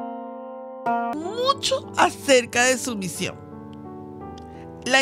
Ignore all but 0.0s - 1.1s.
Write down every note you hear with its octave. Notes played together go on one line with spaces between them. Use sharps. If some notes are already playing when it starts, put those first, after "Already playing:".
Already playing: A#3 C4
A#3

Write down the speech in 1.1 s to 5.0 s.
mucho acerca de su misión. La